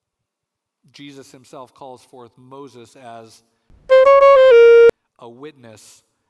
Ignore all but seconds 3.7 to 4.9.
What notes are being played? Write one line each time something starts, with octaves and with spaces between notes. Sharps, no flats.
C5
C#5
C#5
C5
A#4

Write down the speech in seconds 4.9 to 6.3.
a witness